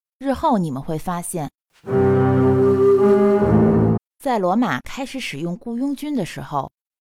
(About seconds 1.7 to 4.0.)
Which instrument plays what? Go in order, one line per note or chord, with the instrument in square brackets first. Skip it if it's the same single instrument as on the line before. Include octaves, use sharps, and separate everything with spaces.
[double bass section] G2 C3 G3 [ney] G4
[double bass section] G#3
A1 D#2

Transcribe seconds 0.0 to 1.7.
日后你们会发现，